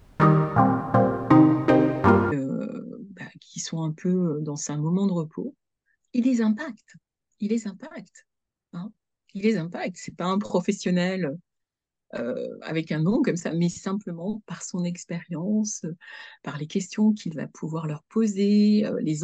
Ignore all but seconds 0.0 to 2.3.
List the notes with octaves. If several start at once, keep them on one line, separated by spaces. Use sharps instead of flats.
D#3 G3 D#4
A#2 G3 C4
A#2 G3 C4
C3 D#3 C4 D#4
C3 D#3 C4 D#4
G2 G3 A#3 F4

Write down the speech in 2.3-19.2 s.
euh, bah, qui sont un peu dans un moment de repos, il les impacte. Il les impacte. Hein. Il les impacte. C'est pas un professionnel euh, avec un nom comme ça, mais simplement par son expérience, euh, par les questions qu'il va pouvoir leur poser, euh, les